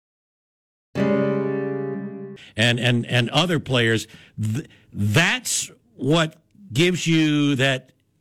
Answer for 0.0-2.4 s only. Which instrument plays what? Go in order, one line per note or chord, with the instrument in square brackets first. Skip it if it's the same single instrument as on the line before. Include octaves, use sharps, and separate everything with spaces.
[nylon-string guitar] C#3 G3 G#3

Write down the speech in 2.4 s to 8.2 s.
and and and other players. Th- that's what gives you that